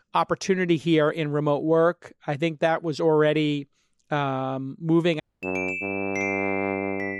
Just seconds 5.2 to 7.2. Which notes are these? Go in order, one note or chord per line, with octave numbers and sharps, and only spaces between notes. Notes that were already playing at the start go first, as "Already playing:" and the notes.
F#2 E7
D7
E7
G2
C7
D7
B6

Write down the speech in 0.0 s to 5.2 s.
opportunity here in remote work. I think that was already um, moving.